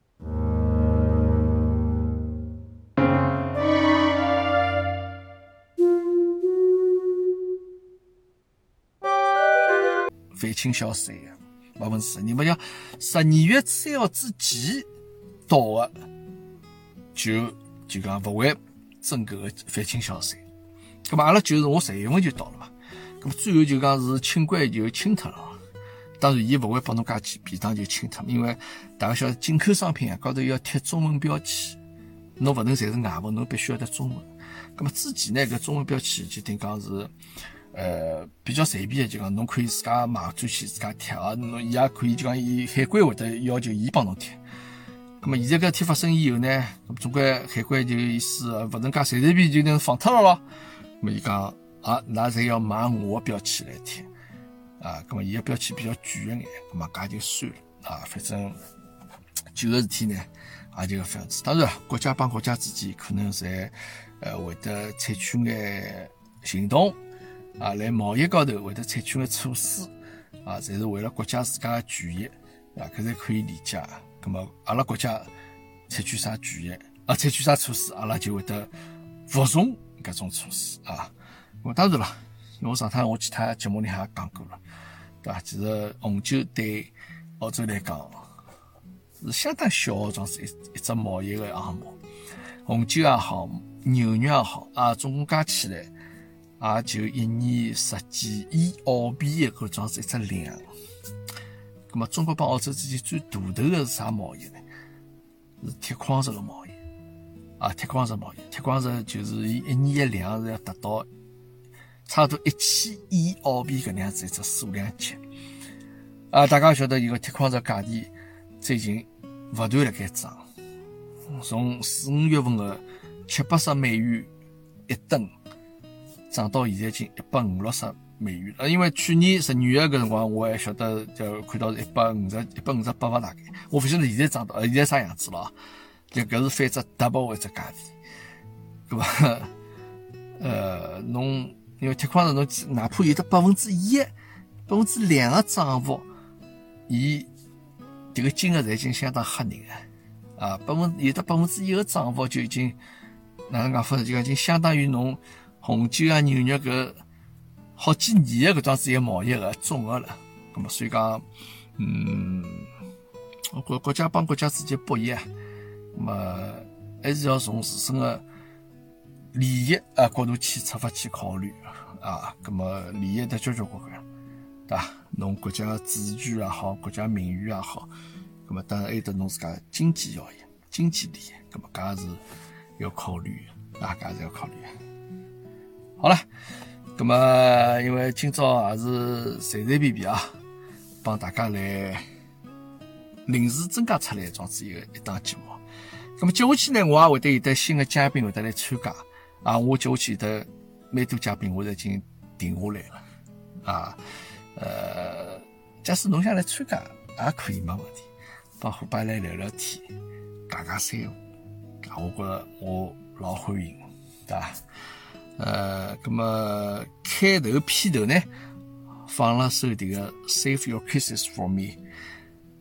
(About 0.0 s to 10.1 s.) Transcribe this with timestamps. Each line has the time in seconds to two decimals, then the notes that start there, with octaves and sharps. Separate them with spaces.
0.24 D#2 G#2
2.97 F#2 C#3 C4
3.55 D#4 D5 B5 C#6
4.12 F5
5.78 F4
6.42 F#4
9.04 G4 C#5 D6
9.35 D5 D#5 F#6
9.54 B4
9.68 F4 G4
9.82 F4 B4